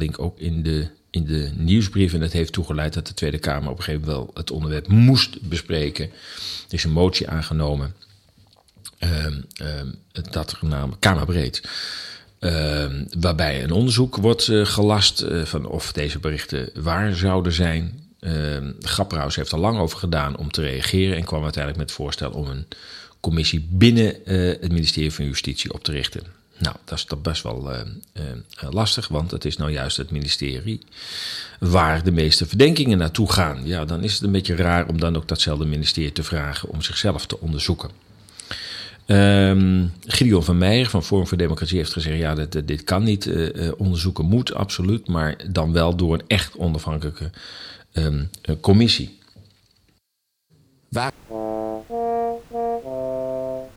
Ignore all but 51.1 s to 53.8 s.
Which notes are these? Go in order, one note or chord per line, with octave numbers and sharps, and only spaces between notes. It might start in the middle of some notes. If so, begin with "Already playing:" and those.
A2
A#3
A#3
C3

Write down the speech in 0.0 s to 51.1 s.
link ook in de, in de nieuwsbrief. En dat heeft toegeleid dat de Tweede Kamer op een gegeven moment wel het onderwerp moest bespreken. Er is een motie aangenomen. Ehm, ehm, dat namelijk Kamerbreed uh, waarbij een onderzoek wordt uh, gelast uh, van of deze berichten waar zouden zijn. Uh, Grapperhaus heeft er lang over gedaan om te reageren en kwam uiteindelijk met het voorstel om een commissie binnen het ministerie van Justitie op te richten. Nou, dat is toch best wel lastig, want het is nou juist het ministerie waar de meeste verdenkingen naartoe gaan. Ja, dan is het een beetje raar om dan ook datzelfde ministerie te vragen om zichzelf te onderzoeken. Um, Gideon van Meijer van Forum voor Democratie heeft gezegd: ja, dit, dit kan niet. Uh, onderzoeken moet absoluut, maar dan wel door een echt onafhankelijke um, commissie. Waar